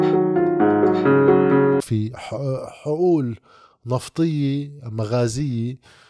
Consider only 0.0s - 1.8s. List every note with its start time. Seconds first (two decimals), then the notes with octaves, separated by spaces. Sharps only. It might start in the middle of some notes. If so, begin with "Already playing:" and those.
Already playing: D#3 F#3
0.13 F#3
0.36 F4
0.60 G#2
0.83 F#3
1.05 C#3
1.28 F#3
1.51 C#3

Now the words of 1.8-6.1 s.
في حقول نفطية مغازية